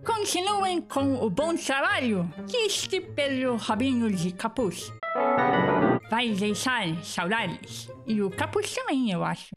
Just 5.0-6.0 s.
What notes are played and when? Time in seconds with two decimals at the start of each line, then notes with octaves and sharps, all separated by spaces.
5.03 E5
5.15 B3 C#4 A4
5.37 A#1 C#3 B3 G4 F#5 A#6
5.52 C#2 F#2 D4 B5
5.66 F#2 D3 F#3 C#4 D4 B4
5.79 B1 A2 C3 F3 G4